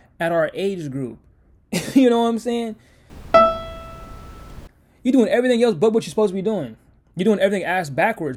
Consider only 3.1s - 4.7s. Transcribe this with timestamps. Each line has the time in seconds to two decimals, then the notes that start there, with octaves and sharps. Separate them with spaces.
3.34 E5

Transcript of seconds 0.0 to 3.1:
at our age group. you know what I'm saying?